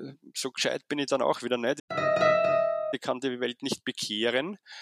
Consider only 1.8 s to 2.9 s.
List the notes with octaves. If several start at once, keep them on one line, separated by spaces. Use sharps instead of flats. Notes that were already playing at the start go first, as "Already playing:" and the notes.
E5
D#5
D#5 E5
D#5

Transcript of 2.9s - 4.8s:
Ich kann die Welt nicht bekehren.